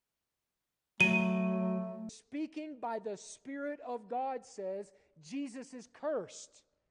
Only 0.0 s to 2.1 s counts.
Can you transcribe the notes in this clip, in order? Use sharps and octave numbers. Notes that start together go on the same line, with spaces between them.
F#3 A3 D#7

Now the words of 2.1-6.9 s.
speaking by the Spirit of God says Jesus is cursed.